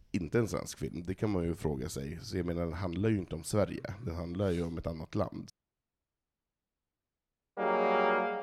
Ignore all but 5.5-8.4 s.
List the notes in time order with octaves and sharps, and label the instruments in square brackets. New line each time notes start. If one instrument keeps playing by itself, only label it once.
[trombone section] F#3 G3 A#3 D#4 G#4